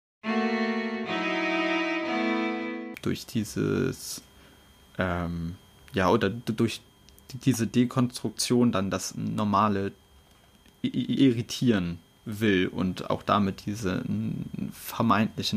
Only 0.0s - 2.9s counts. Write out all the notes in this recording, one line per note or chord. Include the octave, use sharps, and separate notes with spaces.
A3 A#3 F#4
F#3 D#4 E4
A3 B3 E4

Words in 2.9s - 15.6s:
durch dieses ähm, ja oder durch diese Dekonstruktion dann das normale irritieren will und auch damit diese vermeintliche